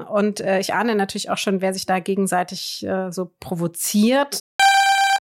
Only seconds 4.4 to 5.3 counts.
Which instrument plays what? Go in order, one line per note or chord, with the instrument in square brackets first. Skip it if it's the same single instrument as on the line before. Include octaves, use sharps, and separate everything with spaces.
[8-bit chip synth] G5